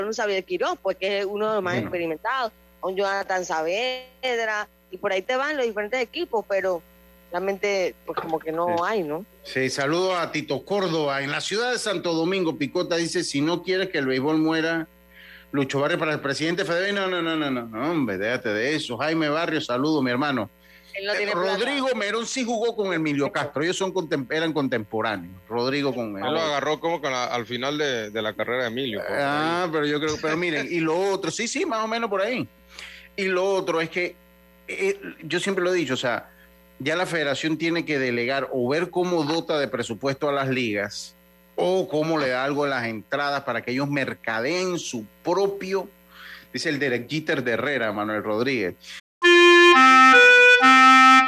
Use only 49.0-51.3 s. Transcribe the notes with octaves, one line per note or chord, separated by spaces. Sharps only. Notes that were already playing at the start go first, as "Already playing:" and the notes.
F4
C4
B4
C4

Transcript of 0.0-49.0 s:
un Xavier Quiroz, porque pues, es uno de los más experimentados, un Jonathan Saavedra, y por ahí te van los diferentes equipos, pero realmente pues como que no hay, ¿no? Sí, saludo a Tito Córdoba. En la ciudad de Santo Domingo, Picota dice, si no quieres que el béisbol muera, Lucho Barrio para el presidente federal. No, no, no, no, no, no, hombre, déjate de eso. Jaime Barrio, saludo, mi hermano. Eh, Rodrigo Merón sí jugó con Emilio Castro, ellos son eran contemporáneos. Rodrigo con él. lo agarró como al final de, la carrera de Emilio. Ah, pero yo creo, pero miren, y lo otro, sí, sí, más o menos por ahí. Y lo otro es que eh, yo siempre lo he dicho, o sea, ya la federación tiene que delegar o ver cómo dota de presupuesto a las ligas o cómo le da algo a las entradas para que ellos mercadeen su propio, dice el Derek Jeter de Herrera, Manuel Rodríguez,